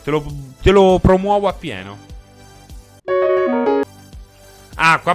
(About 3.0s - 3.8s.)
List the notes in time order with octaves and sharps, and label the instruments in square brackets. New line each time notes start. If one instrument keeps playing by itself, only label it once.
[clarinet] F#4 [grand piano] C#5
[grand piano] D#5
[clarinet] F#4
[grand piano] C#5
[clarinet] B3
[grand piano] A#4
[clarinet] C#4 [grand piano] G#4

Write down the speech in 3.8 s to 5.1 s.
Ah, qua